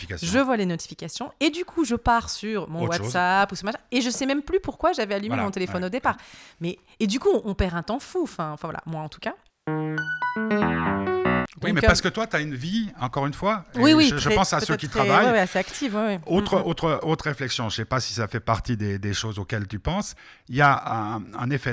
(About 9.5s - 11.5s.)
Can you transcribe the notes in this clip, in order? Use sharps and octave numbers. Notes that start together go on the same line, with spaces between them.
D#3
F#6
B5
A3
G#3
E2
G2
F#4
B1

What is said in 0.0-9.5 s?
je vois les notifications et du coup, je pars sur mon Autre chose. WhatsApp ou ce machin et je sais même plus pourquoi j'avais allumé Voilà, mon téléphone ouais. au départ. Mais et du coup, on, on perd un temps fou. Enfin, enfin voilà, moi en tout cas.